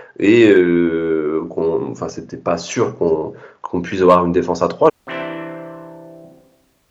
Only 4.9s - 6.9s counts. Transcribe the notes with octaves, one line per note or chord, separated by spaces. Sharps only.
C3 E3 C4 D4 E4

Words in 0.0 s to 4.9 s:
et euh, qu'on, enfin, c'était pas sûr qu'on qu'on puisse avoir une défense à 3,